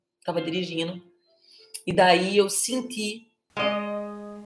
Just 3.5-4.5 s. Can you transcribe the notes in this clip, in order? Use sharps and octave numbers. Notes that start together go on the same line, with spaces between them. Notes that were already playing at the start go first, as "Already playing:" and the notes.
G#3 D#5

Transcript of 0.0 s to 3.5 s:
estava dirigindo, e daí eu senti